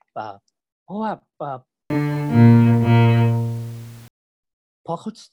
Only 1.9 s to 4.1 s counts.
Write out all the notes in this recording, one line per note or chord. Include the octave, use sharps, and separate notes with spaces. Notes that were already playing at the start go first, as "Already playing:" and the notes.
Already playing: D3 D4
A#2 A#3
A#2 A#3